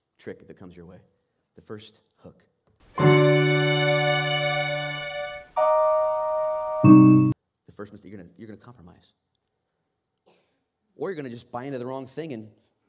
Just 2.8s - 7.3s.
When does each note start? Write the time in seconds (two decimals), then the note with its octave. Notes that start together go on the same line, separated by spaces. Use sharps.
2.98 D3 F#3 D5 F#5 C6
5.56 D#5 F#5 A#5 D6
6.83 G#2 C3 G3 D#4 C#6 E7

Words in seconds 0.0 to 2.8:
trick that comes your way, the first hook,